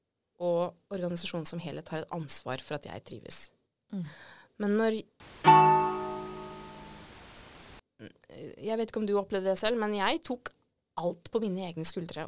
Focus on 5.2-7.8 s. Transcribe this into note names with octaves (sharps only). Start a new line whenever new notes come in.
D#3 G#3 F#4 A5